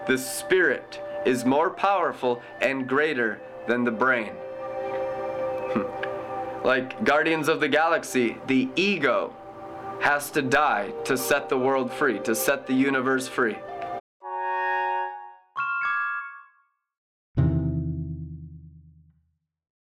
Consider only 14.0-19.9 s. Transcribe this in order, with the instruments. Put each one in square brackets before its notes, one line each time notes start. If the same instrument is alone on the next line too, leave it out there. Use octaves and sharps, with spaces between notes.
[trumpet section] F#4 C#5 G#5 A#5
[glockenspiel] C6 C#6 F6 E7
D6 G#6 C#7
[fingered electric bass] E2 C3 D#3 E3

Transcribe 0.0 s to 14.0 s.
The spirit is more powerful and greater than the brain. Hmm. like Guardians of the Galaxy, the ego has to die to set the world free, to set the universe free.